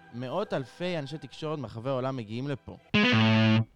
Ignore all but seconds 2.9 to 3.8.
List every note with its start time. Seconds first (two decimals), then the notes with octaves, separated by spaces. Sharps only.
2.95 G#3
3.03 B3
3.12 A2